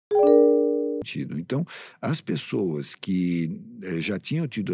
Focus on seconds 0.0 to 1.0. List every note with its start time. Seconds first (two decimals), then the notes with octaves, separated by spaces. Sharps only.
0.11 G#4
0.15 G5
0.19 D5
0.23 D4
0.27 A#4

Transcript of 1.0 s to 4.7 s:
tido. Então, as pessoas que eh, já tinham tido